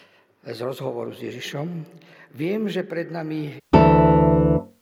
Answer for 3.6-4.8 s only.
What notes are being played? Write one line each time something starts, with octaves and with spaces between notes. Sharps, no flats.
D2 E3 A4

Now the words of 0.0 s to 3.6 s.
z rozhovoru s Ježišom, viem, že pred nami